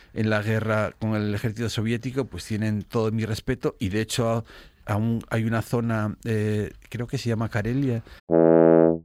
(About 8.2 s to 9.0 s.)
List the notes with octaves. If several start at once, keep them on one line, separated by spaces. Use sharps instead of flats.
E2